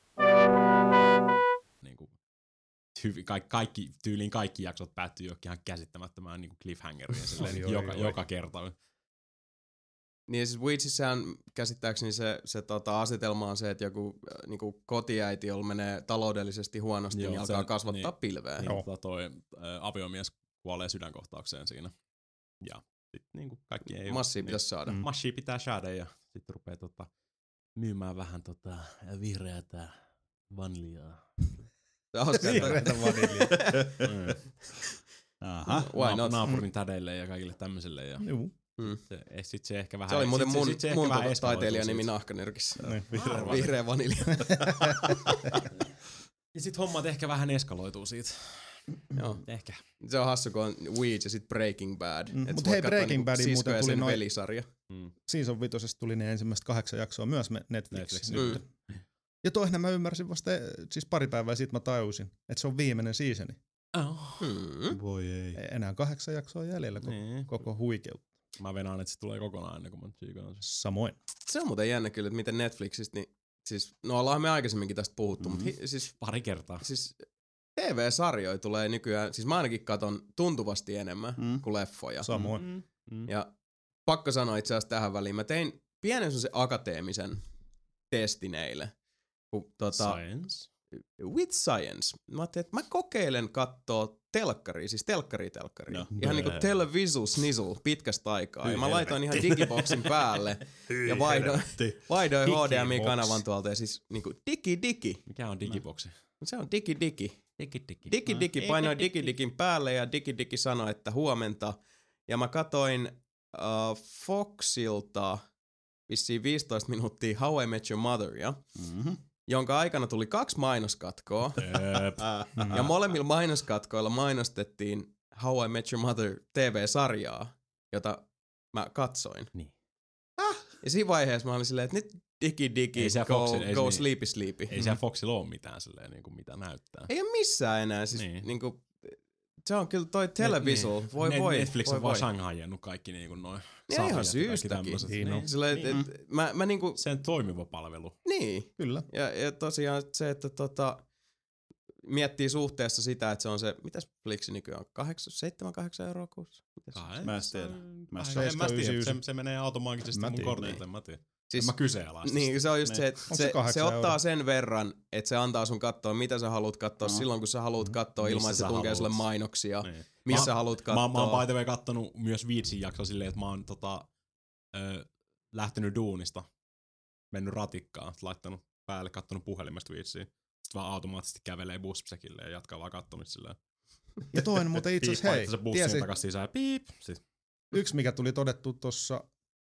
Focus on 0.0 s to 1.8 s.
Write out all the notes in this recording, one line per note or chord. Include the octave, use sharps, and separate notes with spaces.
B2 G3 B3 D5
B4
B4
B4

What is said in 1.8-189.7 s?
Niinku, hyvi, kaikki, kaikki, tyyliin kaikki jaksot päättyy johonkin ihan käsittämättömään niinku cliffhangeriin silleen, Oi, niinku joka, oi. joka kerta. Niin ja siis Weedsissähän käsittääkseni se, se tota, asetelma on se, että joku äh, niinku kotiäiti, jolla menee taloudellisesti huonosti, Joo, niin se- alkaa kasvattaa niin. pilveä. Niin, Joo. tota, toi ä, aviomies kuolee sydänkohtaukseen siinä. Ja sitten niinku kaikki ei Massia niin, pitäisi saada. Mm. Mashia pitää saada ja sitten rupeaa tota, myymään vähän tota, vihreätä vanliaa. Se on hauska, että- Vihreätä vaniljaa. Mm. Aha. Why not? Naapurin tädeille ja kaikille tämmöiselle. Ja Juu. se, eh, sit se ehkä vähän... Se oli muuten sit se- mun, sit se ehkä mun vähän tota, taiteilijanimi siitä. nahkanyrkissä. Niin. Vihreä. Vihreä vanilja. Ja sit hommat ehkä vähän eskaloituu siitä. Joo. Ehkä. Se on hassu, kun on Weeds ja sitten Breaking Bad. Mm, Et mut sä voit hei, Breaking niinku Badin sisko muuten tuli noin- velisarja. Mm. Season vitosesta tuli ne ensimmäiset kahdeksan jaksoa myös me Netflixissä Netflix, nyt. Ja toihan mä ymmärsin vasta eh, siis pari päivää sitten mä tajusin, että se on viimeinen seasoni. Oh. Hmm. Voi ei. Ei Enää kahdeksan jaksoa jäljellä koko, Niin. koko huikeutta. Mä venaan, että se tulee kokonaan ennen kuin mä tsiikaan sen. Samoin. Se on muuten jännä kyllä, että miten Netflixistä, niin siis, no ollaan me aikaisemminkin tästä puhuttu, mm-hmm. mutta hi, siis, Pari kertaa. siis TV-sarjoja tulee nykyään, siis mä ainakin katon tuntuvasti enemmän Mm. kuin leffoja. Samoin. Mm. Mm. Ja pakko sanoa itse asiassa tähän väliin, mä tein pienen se akateemisen testin eilen. Kun, tota, Science. with science. Mä ajattelin, että mä kokeilen katsoa telkkaria, siis telkkari telkkari. No. Ihan niinku Bää. televisul snizzle pitkästä aikaa. Hyi ja mä laitoin ihan digiboksin päälle Hyi ja vaihdoin, vaihdoin. HDMI-kanavan tuolta ja siis niinku digi digi. Mikä on digiboksi? Se on digi digi. Digi digi. Digi digi painoin digi digin päälle ja digi digi sanoi, että huomenta. Ja mä katoin uh, Foxilta vissiin 15 minuuttia How I Met Your Motheria, Mhm. jonka aikana tuli kaksi mainoskatkoa. Äh, Ja molemmilla mainoskatkoilla mainostettiin How I Met Your Mother TV-sarjaa, jota mä katsoin. Niin. Ja siinä vaiheessa mä olin silleen, että nyt digi digi, Ei go, Foxin- ei se go niin. sleepy sleepy. Ei siellä Foxilla ole mitään silleen, niin kuin mitä näyttää. Ei ole missään enää. Siis Niin. niin. Niin kuin, se on kyllä toi televisual. Niin. Voi Net- voi. Netflix voi, on vaan voi. Shanghaiennut kaikki niin kuin noin Niin ihan syystäkin. Niin on. Silleen, et, et, mä, mä niinku, Sen toimiva palvelu. niin. Kyllä. Ja, ja tosiaan se, että tota, miettii suhteessa sitä, että se on se, mitäs Flixi nykyään on, 7-8 euroa kuussa? Mä en tiedä. Mä en Mä tiedä. mä se, 799. se menee automaattisesti Mä mun tiedän, kortilta, niin. mä tiedä. Siis, mä kyseenalaistan. niin, se on just Niin. se, että se se, se, ottaa euroa? sen verran, että se antaa sun katsoa, mitä sä haluat katsoa No. silloin, kun sä haluat katsoa Missä ilman, että se tunkee sulle mainoksia. Niin. Missä Mä- sä haluat Mä, katsoa. mä oon by the way kattonut myös Viitsin jakso silleen, että mä oon tota, ö, lähtenyt duunista, mennyt ratikkaan, laittanut päälle, kattonut puhelimesta Viitsiin. Sitten vaan automaattisesti kävelee bussekille ja jatkaa vaan kattomista silleen. Ja toinen muuten itse asiassa, hei, se tiesit, takas sisään, piip. Sit. yksi mikä tuli todettu tuossa